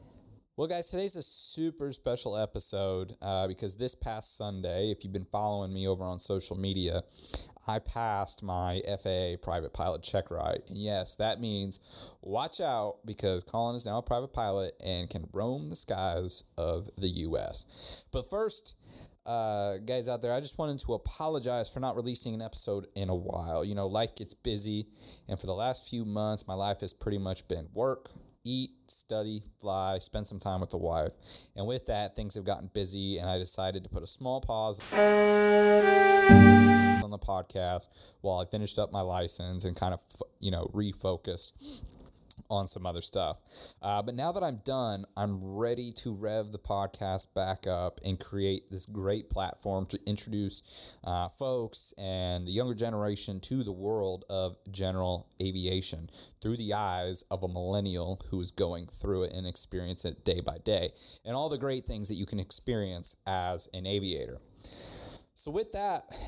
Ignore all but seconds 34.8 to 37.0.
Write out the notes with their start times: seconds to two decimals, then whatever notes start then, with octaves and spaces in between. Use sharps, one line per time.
34.93 G#3
35.83 G4
36.29 G2 G3 A#3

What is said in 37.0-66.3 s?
on the podcast while I finished up my license and kind of, you know, refocused on some other stuff. Uh, but now that I'm done, I'm ready to rev the podcast back up and create this great platform to introduce uh, folks and the younger generation to the world of general aviation through the eyes of a millennial who is going through it and experience it day by day, and all the great things that you can experience as an aviator. So, with that,